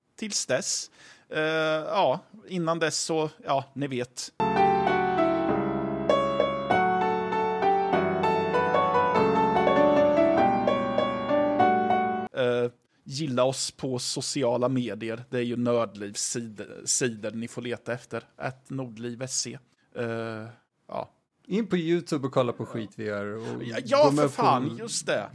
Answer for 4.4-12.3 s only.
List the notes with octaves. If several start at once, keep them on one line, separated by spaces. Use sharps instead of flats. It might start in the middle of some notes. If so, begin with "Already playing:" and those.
Already playing: D2 C#3 F#3 A4 A5
G4 G5
F#4 F#5
E4 E5
C#2 C#3 G3
C#5
C#5
A2 F#3 A3 F#4 F#5
A4 A5
A4 A5
G4 G5
F#2 E3 G3 F#4 F#5
A4 A5
B4 B5
C#5 C#6
B4 B5
C#2 C#3 F#3 A3 A4 A5
A4 A5
F#4 F#5
C#5
D4 D5
D4 D5
E4 E5
C#2 B2 G3 G4 G5
C#5
C#5
D4 D5
A2 G3 F#4 F#5
F#4 F#5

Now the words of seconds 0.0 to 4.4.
tills dess. Uh, ja, innan dess så, ja, ni vet.